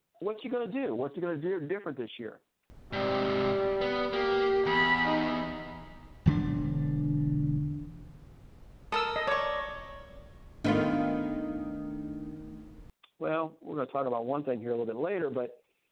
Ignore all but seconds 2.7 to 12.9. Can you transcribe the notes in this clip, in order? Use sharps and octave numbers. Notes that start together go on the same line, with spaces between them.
G#2 C3 G3
B3
A#3 G4
E2 B5
D#4
E1 D3 C#4 D4
A4 A#4 D#6 E6
D#5
C#5 D5 C#6
D#3 A3 B3 D4 F4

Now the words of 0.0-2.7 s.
what's he going to do? What's he going to do different this year?